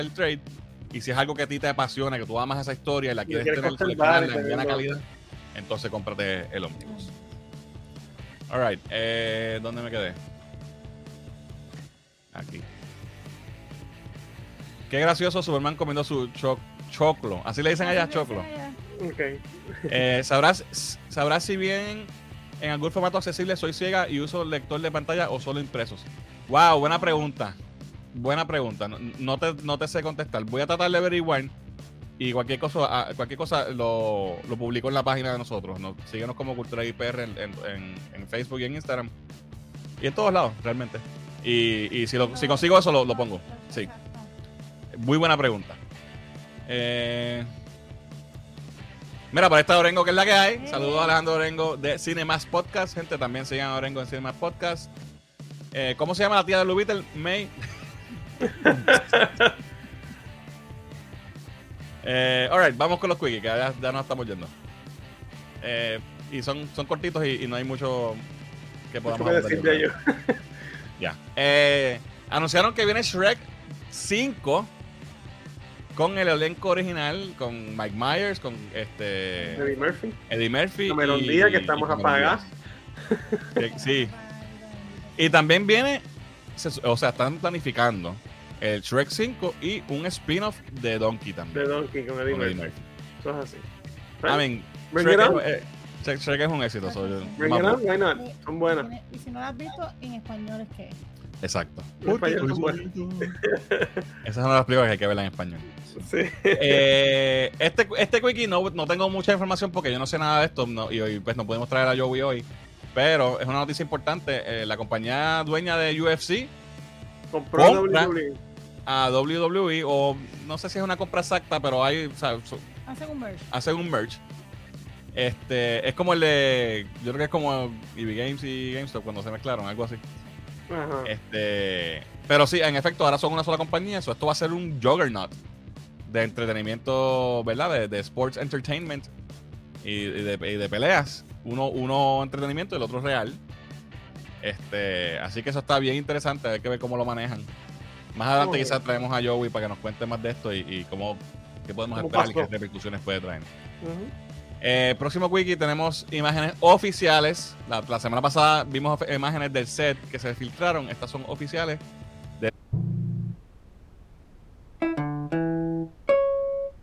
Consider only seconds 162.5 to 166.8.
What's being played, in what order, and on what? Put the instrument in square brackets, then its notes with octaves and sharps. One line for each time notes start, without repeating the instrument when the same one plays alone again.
[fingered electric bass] A#2 D3 E3 F3
[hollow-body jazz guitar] E4
D3
E3
C#5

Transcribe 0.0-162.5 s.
el trade. Y si es algo que a ti te apasiona, que tú amas esa historia y la quieres quieres tener en calidad, entonces cómprate el Omnibus. Alright, eh, ¿dónde me quedé? Aquí. Qué gracioso Superman comiendo su cho- choclo. Así le dicen allá, choclo. Ok. Eh, ¿sabrás, ¿Sabrás si bien en algún formato accesible soy ciega y uso lector de pantalla o solo impresos? Wow, buena pregunta. Buena pregunta. No, no te, no te sé contestar. Voy a tratar de averiguar y cualquier cosa, ah, cualquier cosa lo, lo publico en la página de nosotros. Nos, síguenos como Cultura IPR en, en- en- en Facebook y en Instagram. Y en todos lados, realmente. Y, y si, lo- si consigo eso, lo, lo pongo. Sí. Muy buena pregunta. Eh, mira, para esta Orengo, que es la que hay. Saludos a Alejandro Orengo de Cinemas Podcast. Gente, también sigan a Orengo en Cinemas Podcast. Eh, ¿Cómo se llama la tía de Blue Beetle? May. Eh, alright, vamos con los quickies, que ya, ya nos estamos yendo. Eh, y son, son cortitos y, y no hay mucho que podamos ¿Qué puedo abordar, decir de ellos? Ya. Eh, anunciaron que viene Shrek 5 con el elenco original, con Mike Myers, con este Eddie Murphy. Eddie Murphy. Cameron y- que estamos apagados. Sí. Y también viene, o sea, están planificando el Shrek 5 y un spin-off de Donkey De también. Donkey con Eddie Murphy. Eso es así. I mean, Bring Shrek, it es, eh, Shrek- Shrek es un éxito. so, yo- Bring más it bueno. on, why not? Son buenas. Y si no lo has visto, en español es que. Exacto. Español son buenas. Esa es una de las películas que hay que verla en español. Sí. Eh, este, este quickie no, no tengo mucha información porque yo no sé nada de esto no- y hoy pues no podemos traer a Joey hoy. Pero es una noticia importante. eh, la compañía dueña de UFC Compró Compra. WWE. a WWE, o no sé si es una compra exacta, pero hay, o sea, Hacen un merge. hacen un merch. Este, es como el de, yo creo que es como EV Games y GameStop cuando se mezclaron, algo así. Ajá. Este, pero sí, en efecto, ahora son una sola compañía. So esto va a ser un juggernaut de entretenimiento, ¿verdad? De, de sports entertainment y, y de, y de peleas. Uno, uno entretenimiento y el otro real. Este, así que eso está bien interesante. Hay que ver cómo lo manejan. Más adelante quizás traemos a Joey para que nos cuente más de esto y, y cómo qué podemos ¿Cómo esperar y pasó? qué repercusiones puede traer. Ujú. Eh, próximo wiki tenemos imágenes oficiales. La, la semana pasada vimos imágenes del set que se filtraron. Estas son oficiales de